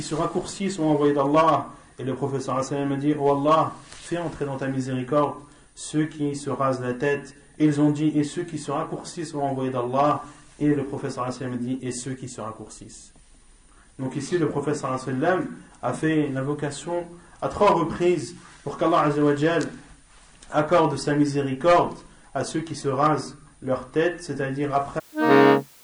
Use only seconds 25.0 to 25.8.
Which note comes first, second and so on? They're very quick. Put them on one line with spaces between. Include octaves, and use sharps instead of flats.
D#4 A#3 C#3 G#3